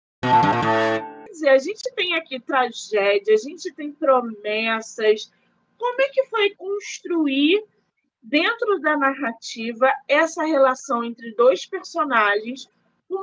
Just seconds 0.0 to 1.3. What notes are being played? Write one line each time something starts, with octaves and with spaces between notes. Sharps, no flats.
B2
A#2
G2
A#2
A2